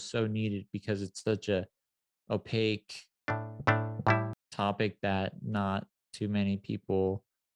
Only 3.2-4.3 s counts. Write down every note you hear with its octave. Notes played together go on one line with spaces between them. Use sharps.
A2 A3 D4
A2 A3 D4
A2 G3 E4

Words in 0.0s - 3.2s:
so needed because it's such a opaque